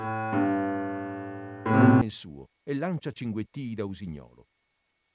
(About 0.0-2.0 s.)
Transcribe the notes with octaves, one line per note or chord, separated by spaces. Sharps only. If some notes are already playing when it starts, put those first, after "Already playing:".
Already playing: A2
G2
A2
C3
B2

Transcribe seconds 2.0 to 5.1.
il suo e lancia cinguettii da usignolo.